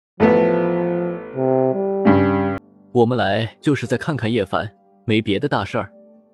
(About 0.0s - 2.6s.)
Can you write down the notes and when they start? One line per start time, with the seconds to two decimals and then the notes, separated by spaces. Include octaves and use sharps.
0.20 A1 F3 A3 B3
1.36 C3
1.73 G3
2.05 G2 C#3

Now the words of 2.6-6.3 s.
：‘我们来就是再看看叶凡。’”没别的大事儿，